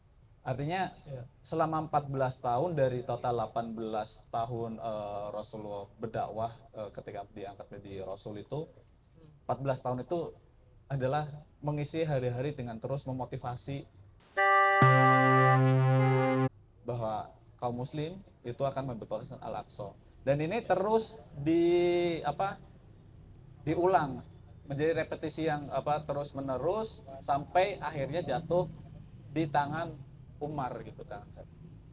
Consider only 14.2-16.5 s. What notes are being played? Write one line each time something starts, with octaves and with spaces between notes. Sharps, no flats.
G4 D5
C3
G#4